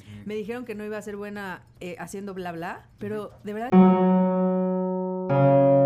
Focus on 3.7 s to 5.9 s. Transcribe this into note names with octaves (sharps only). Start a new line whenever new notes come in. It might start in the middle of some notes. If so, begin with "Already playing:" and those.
F#3
C#3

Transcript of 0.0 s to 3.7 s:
Me dijeron que no iba a ser buena eh, haciendo bla, bla, pero de verdad